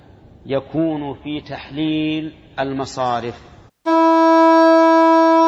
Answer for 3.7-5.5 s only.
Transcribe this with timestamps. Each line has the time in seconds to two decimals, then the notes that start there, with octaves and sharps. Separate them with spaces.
3.86 E4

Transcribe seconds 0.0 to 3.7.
يكون في تحليل المصارف